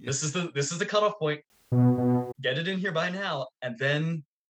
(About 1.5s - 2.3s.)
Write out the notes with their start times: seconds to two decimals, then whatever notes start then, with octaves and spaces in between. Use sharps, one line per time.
1.72 B2
1.98 B2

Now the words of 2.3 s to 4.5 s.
Get it in here by now, and then